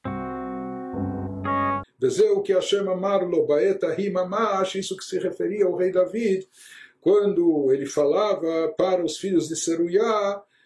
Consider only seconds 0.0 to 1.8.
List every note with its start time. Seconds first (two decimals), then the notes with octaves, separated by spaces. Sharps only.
0.05 C2 C4 F#4
0.93 G1 C#2 F#2
1.45 C#4 G#4 D#5